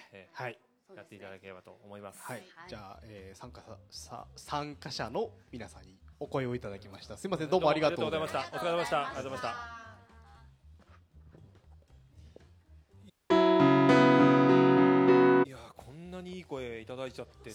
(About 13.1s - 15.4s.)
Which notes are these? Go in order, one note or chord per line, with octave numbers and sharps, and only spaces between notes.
F#3 E4
C#3
B3 E4
C#3
F#3
C#3
B3 F#4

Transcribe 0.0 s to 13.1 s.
えはい。ーやっていただければと思います。はい、はい。じゃあ、えー参加者さ参加者の皆さんにお声をいただきました。すみません。どうもありがとうございました。ありがとうございました。お疲れ様でした。ありがとうございました。